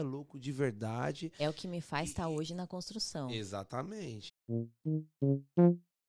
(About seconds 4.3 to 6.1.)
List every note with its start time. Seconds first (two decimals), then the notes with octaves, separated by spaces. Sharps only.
4.49 A#2
4.86 D#3
5.22 C#3
5.57 F3